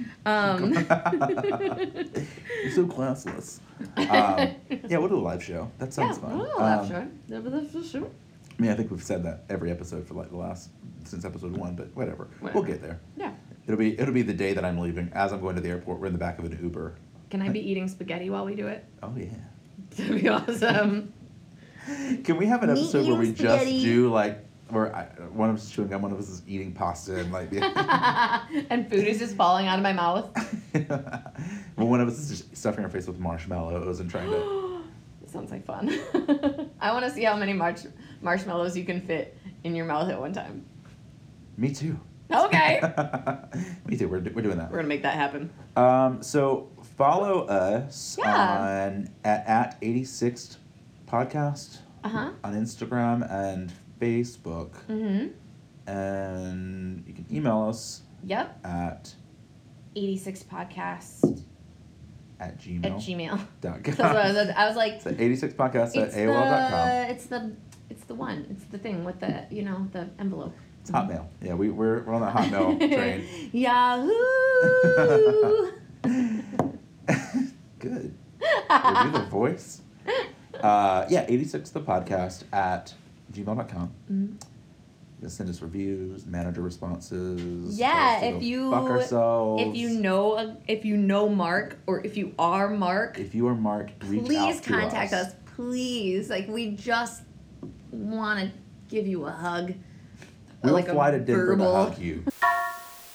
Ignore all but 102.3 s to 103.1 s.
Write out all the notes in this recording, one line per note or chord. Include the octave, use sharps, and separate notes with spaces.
F5 B5 C#6 F6 A6 A#6